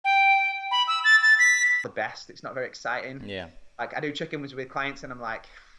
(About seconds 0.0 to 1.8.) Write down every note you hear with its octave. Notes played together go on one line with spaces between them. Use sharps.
G5
B5
E6
A6
A6
B6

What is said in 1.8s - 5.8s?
the best. It's not very exciting. Yeah. Like I do check-ins with clients, and I'm like,